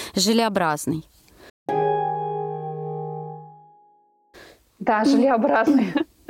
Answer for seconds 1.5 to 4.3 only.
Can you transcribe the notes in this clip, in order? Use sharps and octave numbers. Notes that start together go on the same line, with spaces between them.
D#3 G4 G#4 G5 G#5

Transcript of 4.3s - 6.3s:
Да, желеобразный.